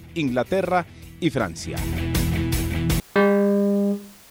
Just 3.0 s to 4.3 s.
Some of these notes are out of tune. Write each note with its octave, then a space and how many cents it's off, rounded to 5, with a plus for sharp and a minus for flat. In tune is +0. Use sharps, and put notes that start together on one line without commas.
G3 +45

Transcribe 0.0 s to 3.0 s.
Inglaterra y Francia.